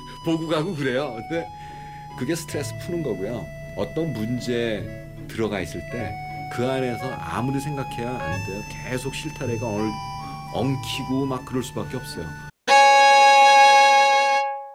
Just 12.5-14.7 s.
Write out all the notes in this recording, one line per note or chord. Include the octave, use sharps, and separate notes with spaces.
C#5 G#5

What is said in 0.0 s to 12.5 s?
보고 가고 그래요. 근데 그게 스트레스 푸는 거고요. 어떤 문제 들어가 있을 때 그 안에서 아무리 생각해야 안 돼요. 계속 실타래가 엉, 엉키고 막 그럴 수밖에 없어요.